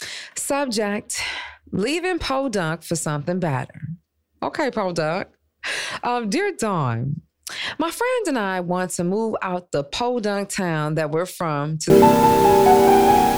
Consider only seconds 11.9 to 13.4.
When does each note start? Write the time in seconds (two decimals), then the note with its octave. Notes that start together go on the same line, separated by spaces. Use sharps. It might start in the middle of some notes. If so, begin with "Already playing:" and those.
Already playing: C3 E3 G3 A#3
12.02 A5
12.23 A5
12.44 G#5
12.66 F#5
12.88 G5
13.08 G#5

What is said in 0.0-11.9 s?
Subject leaving Podunk for something better. Okay, Podunk. Um, dear Dawn, my friend and I want to move out the Podunk town that we're from to